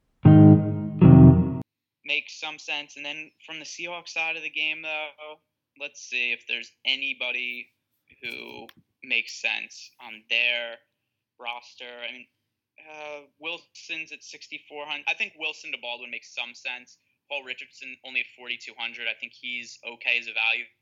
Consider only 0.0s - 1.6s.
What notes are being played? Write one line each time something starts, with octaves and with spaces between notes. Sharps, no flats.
G#2 D#3 G#3 D#4
F2 C3 D#3 F#3